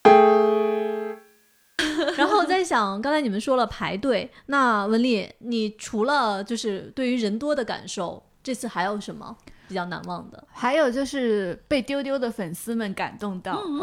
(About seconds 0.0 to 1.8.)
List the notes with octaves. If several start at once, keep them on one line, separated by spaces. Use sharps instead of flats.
A3 G#4 G5